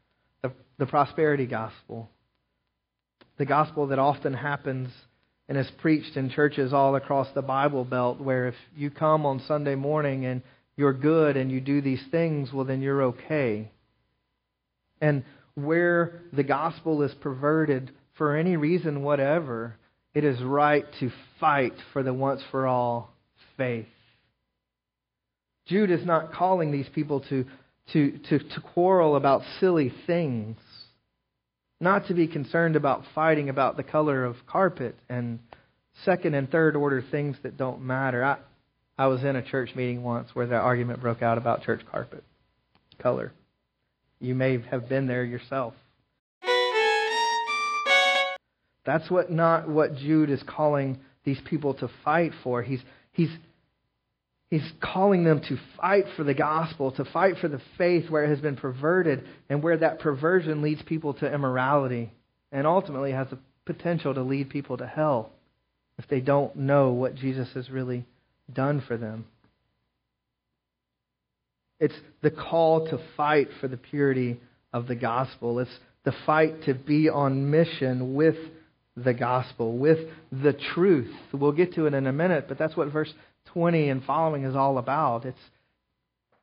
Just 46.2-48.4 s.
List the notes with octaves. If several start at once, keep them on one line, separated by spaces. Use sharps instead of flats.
F#4 B4
A4 G#5
A#5
D6
C#5 F#5